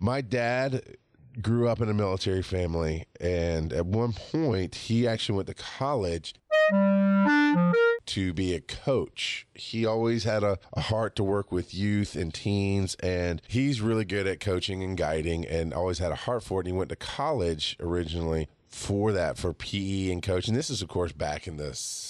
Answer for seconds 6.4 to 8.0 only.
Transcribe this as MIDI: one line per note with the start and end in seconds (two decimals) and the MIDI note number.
6.52 6.65 75
6.71 7.22 55
7.26 7.49 62
7.54 7.69 53
7.73 7.89 70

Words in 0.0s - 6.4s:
My dad grew up in a military family and at one point he actually went to college